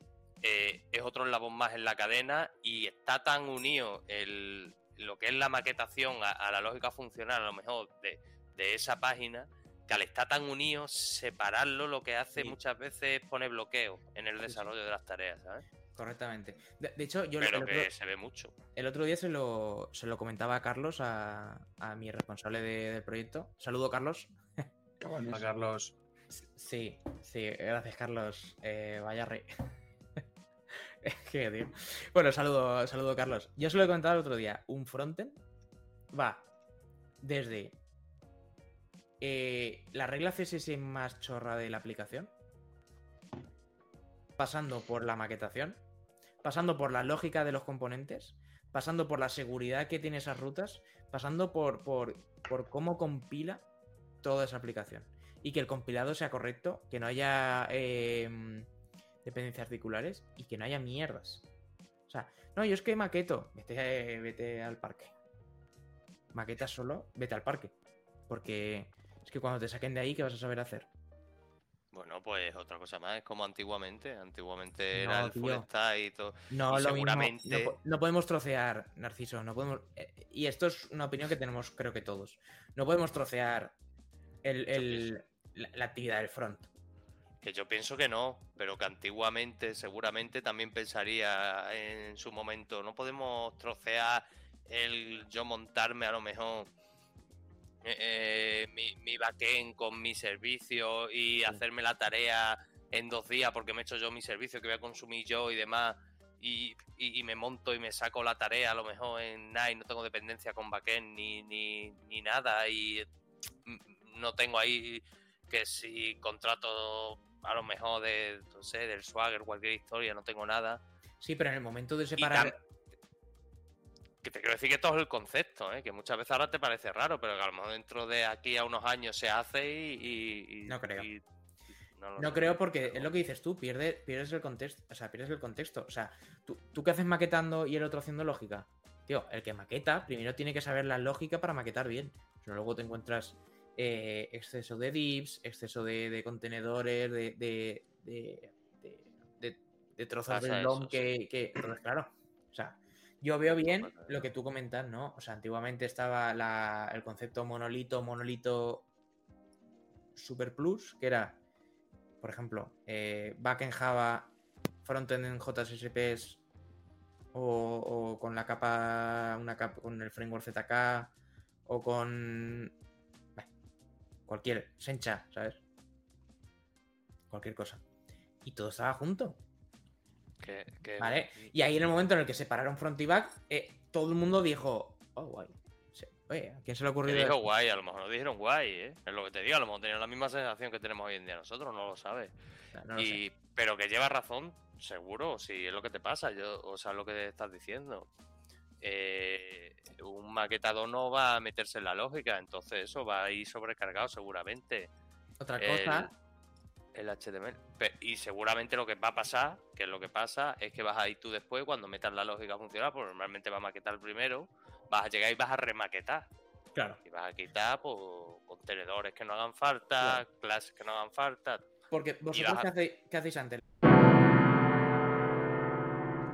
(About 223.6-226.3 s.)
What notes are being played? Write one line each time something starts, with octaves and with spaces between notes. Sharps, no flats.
C2 B2 D3 E3 F3 A3